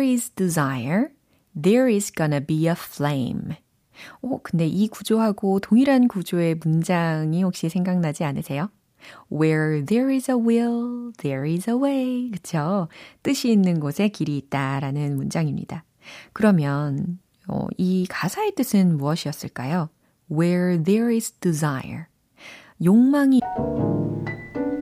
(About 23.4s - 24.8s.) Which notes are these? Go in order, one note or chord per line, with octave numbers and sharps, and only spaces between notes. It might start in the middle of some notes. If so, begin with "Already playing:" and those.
F#5 A#5
D2 A#3 B4 E5
A2 D3 E3 F3 G#3 A#3
B6
B3 C#4 D4